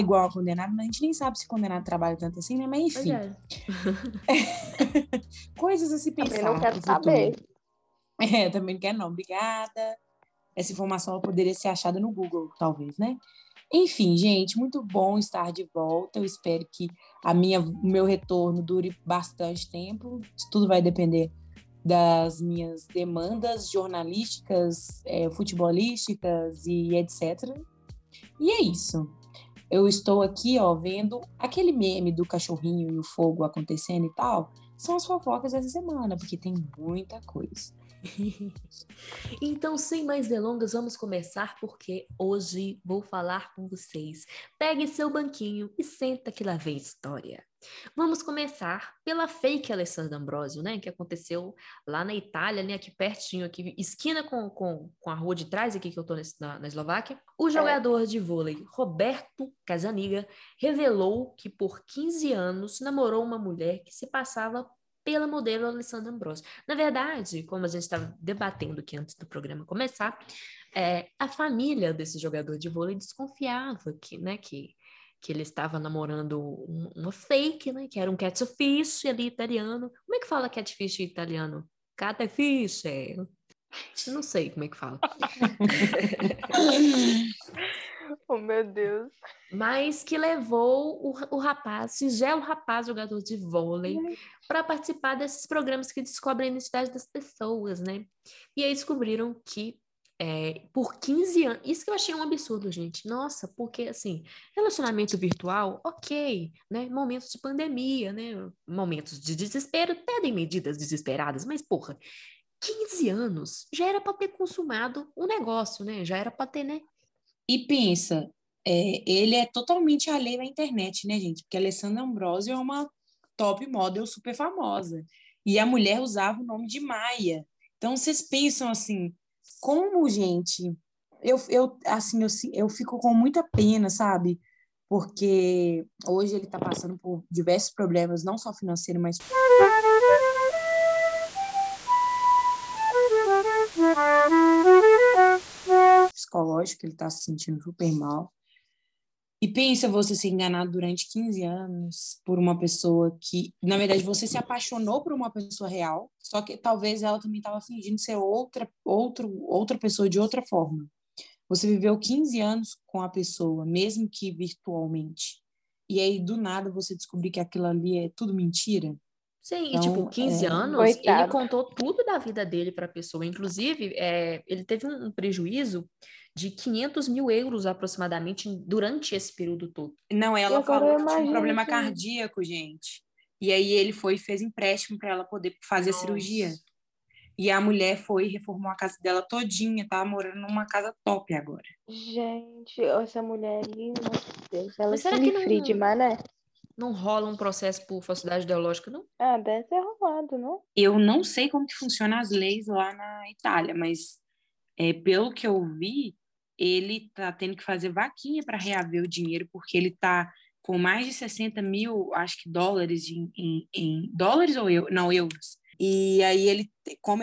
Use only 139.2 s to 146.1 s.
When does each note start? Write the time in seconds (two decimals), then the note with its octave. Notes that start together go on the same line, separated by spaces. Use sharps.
139.30 C5
139.48 B4
139.58 G4
139.64 A4
139.82 A4
139.99 B4
140.08 D5
140.16 C5
140.33 C5
140.50 E5
141.36 G5
141.53 G5
141.87 B5
142.57 B5
142.74 A5
142.92 B4
143.09 A4
143.25 G4
143.43 A4
143.77 E4
143.94 D4
144.29 E4
144.63 F#4
144.81 A4
144.98 B4
145.15 F#4
145.66 F#4